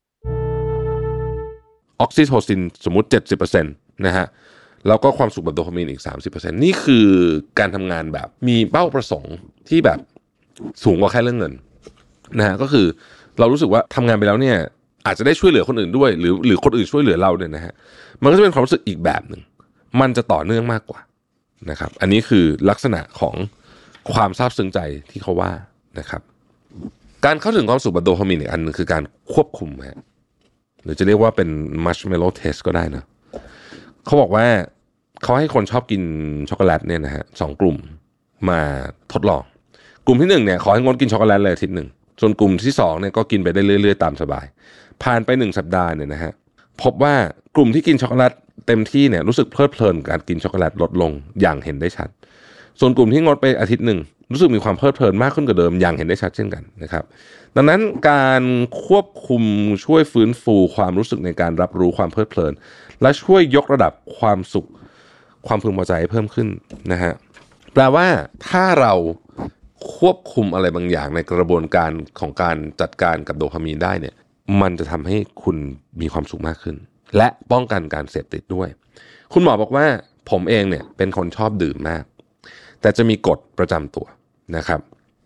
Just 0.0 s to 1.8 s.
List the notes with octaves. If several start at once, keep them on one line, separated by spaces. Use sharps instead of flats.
B1 D#3 A4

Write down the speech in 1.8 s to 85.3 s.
ออกซิโทซินสมมติ 70%นะฮะ แล้วก็ความสุขแบบโดพามีนอีก 30%นี่คือ การทำงานแบบมีเป้าประสงค์ที่แบบสูงกว่าแค่เรื่องเงินนะฮะก็คือเรารู้สึกว่าทำงานไปแล้วเนี่ยอาจจะได้ช่วยเหลือคนอื่นด้วย หรือหรือคนอื่นช่วยเหลือเราเนี่ยนะฮะมันก็จะเป็นความรู้สึกอีกแบบหนึ่งมันจะต่อเนื่องมากกว่านะครับ อันนี้คือลักษณะของความซาบซึ้งใจที่เขาว่านะครับการเข้าถึงความสุขแบบโดพามีนอีกอันนึงคือการควบคุมฮะหรือจะเรียกว่าเป็น marshmallow test ก็ได้นะ เขาบอกว่าเขาให้คนชอบกินช็อกโกแลตเนี่ยนะฮะสองกลุ่มมาทดลองกลุ่มที่หนึ่งเนี่ยขอให้งดกินช็อกโกแลตเลยอาทิตย์หนึ่งส่วนกลุ่มที่สองเนี่ยก็กินไปได้เรื่อย ๆ ตามสบายผ่านไปหนึ่งสัปดาห์เนี่ยนะฮะพบว่ากลุ่มที่กินช็อกโกแลตเต็มที่เนี่ยรู้สึกเพลิดเพลินกับการกินช็อกโกแลตลดลงอย่างเห็นได้ชัดส่วนกลุ่มที่งดไปอาทิตย์หนึ่งรู้สึกมีความเพลิดเพลินมากขึ้นกว่าเดิมอย่างเห็นได้ชัดเช่นกันนะครับดังนั้นการควบคุมช่วยฟื้นฟูความรู้สึกในการรับรู้ความเพลิดเพลินและช่วยยกระดับความสุขความพึงพอใจให้เพิ่มขึ้นนะฮะแปลว่าถ้าเราควบคุมอะไรบางอย่างในกระบวนการของการจัดการกับโดพามีนได้เนี่ยมันจะทำให้คุณมีความสุขมากขึ้นและป้องกันการเสพติดด้วยคุณหมอบอกว่าผมเองเนี่ยเป็นคนชอบดื่มมากแต่จะมีกฎประจำตัวนะครับ